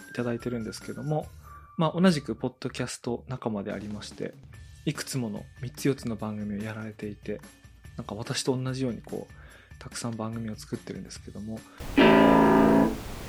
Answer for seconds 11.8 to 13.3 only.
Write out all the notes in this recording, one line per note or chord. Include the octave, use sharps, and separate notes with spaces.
C#3 E3 A3